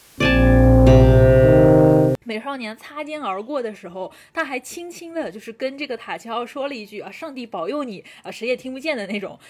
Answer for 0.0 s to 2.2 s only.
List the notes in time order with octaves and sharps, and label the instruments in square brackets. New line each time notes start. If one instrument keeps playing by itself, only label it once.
[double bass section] A#1 [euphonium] C4 [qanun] D5 G#5 A5
[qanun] C3
[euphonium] D#3